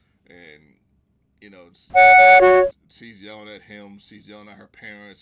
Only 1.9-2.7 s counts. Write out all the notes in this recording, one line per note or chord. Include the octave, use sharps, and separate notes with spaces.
C#5 F#5
C#5
F#4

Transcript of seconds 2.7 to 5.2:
she's yelling at him. She's yelling at her parents.